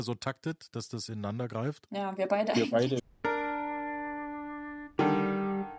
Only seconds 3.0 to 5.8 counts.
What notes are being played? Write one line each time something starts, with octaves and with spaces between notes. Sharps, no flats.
D4 A#4
D3 D#3 G3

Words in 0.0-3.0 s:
so taktet, dass das ineinander greift? Ja, wir beide. Wir beide,